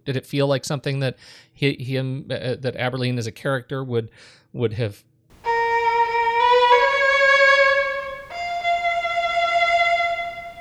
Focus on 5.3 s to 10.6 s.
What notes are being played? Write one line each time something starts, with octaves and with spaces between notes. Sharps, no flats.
A#4
A#4
B4
C#5
F5
F5